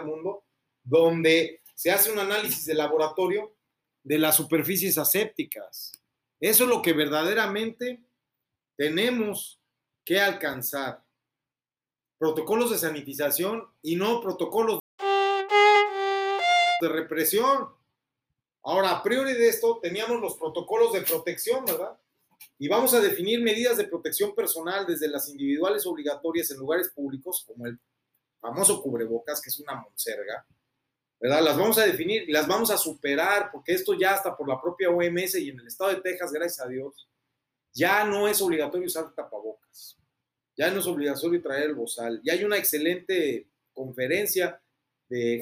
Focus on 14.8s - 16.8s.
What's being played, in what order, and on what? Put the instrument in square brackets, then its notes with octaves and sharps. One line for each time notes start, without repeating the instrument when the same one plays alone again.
[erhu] G4
G#4
G4
F5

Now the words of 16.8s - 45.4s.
de represión. Ahora, a priori de esto, teníamos los protocolos de protección, ¿verdad? Y vamos a definir medidas de protección personal desde las individuales obligatorias en lugares públicos, como el famoso cubrebocas, que es una monserga, ¿verdad? Las vamos a definir y las vamos a superar, porque esto ya está por la propia OMS y en el estado de Texas, gracias a Dios, ya no es obligatorio usar tapabocas ya no es obligatorio traer el bozal. Y hay una excelente conferencia de